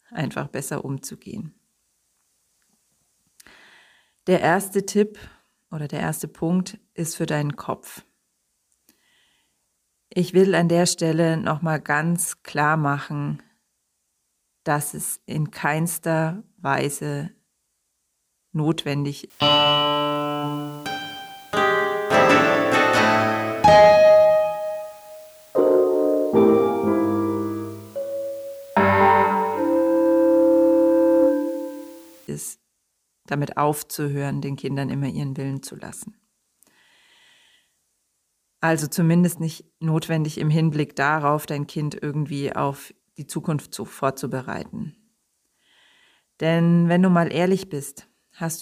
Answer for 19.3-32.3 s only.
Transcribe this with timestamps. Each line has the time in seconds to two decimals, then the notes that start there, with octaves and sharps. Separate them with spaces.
19.42 D3
20.86 G5
21.53 G#3 G4
22.10 A2 D#3 F3 G3 C4 E4
22.29 C4 D4 E4 A4 C#5
22.72 C4 D4 F#4 A4 D#5
22.93 A2 A3 E4 D#5 F#5 G#5
23.64 D#5 G#5
25.55 D4 F#4 A4 A#4 C5 D#5
26.33 A2 C4 E4 G4 A#4 D6
26.58 F5 G#5
26.83 G#2 E4
27.96 C#5
28.77 G2
29.00 A4 G5 A#5
29.56 D4 E4 C5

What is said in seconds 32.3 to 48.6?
ist, damit aufzuhören, den Kindern immer ihren Willen zu lassen. Also zumindest nicht notwendig im Hinblick darauf, dein Kind irgendwie auf die Zukunft zu, vorzubereiten. Denn wenn du mal ehrlich bist, hast